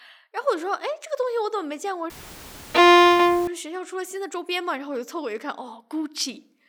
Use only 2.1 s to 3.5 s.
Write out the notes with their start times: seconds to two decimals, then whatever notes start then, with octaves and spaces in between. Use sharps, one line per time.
2.75 F4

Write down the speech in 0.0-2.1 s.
然后我就说，哎，这个东西我怎么没见过？